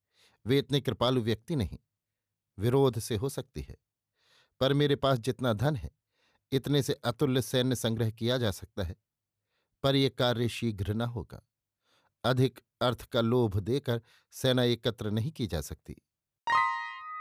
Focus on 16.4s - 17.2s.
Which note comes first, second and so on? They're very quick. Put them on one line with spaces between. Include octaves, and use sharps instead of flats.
A#5 A#6 C6 D#6 B6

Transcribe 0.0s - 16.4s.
वे इतने कृपालु व्यक्ति नहीं, विरोध से हो सकती है। पर मेरे पास जितना धन है, इतने से अतुल्य सैन्य संग्रह किया जा सकता है। पर यह कार्य शीघ्र न होगा। अधिक अर्थ का लोभ देकर सेना एकत्र नहीं की जा सकती।